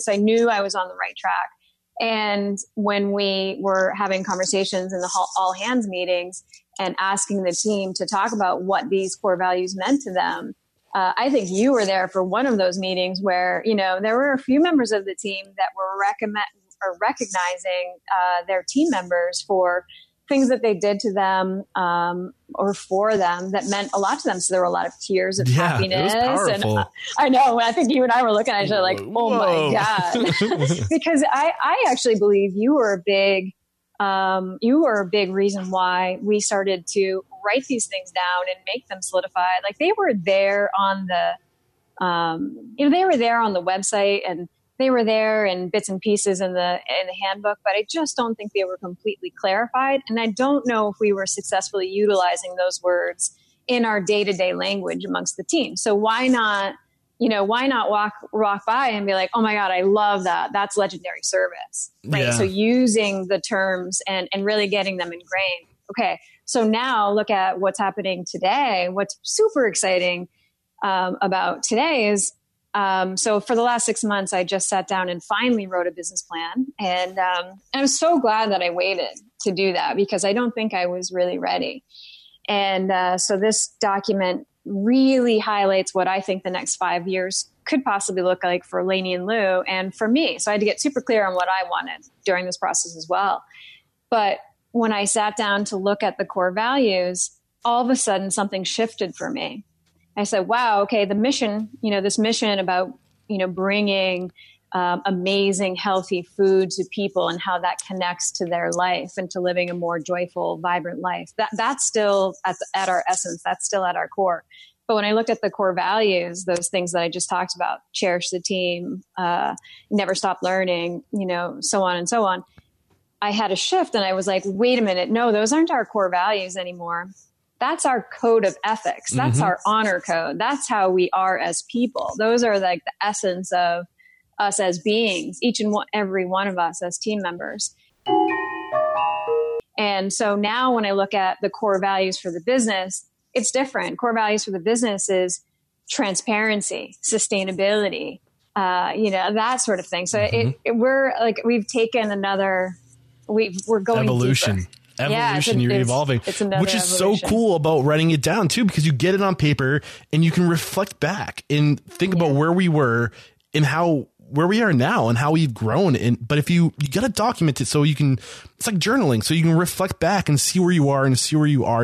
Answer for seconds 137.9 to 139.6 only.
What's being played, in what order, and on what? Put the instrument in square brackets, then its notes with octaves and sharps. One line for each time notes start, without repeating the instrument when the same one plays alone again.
[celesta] E4 F#4 G4 F#5 G#5 F#7
A5 C6 A#6 D7 D#7
D#5 F5 C#6 D6 A6
G#5 B5 E7 F7
A#4